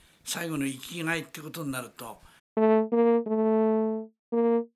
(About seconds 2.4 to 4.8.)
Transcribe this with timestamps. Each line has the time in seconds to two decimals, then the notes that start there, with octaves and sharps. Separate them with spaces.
2.57 A3
2.92 A#3
3.27 A3
4.33 A#3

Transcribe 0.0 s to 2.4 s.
最後の生きがいってことになると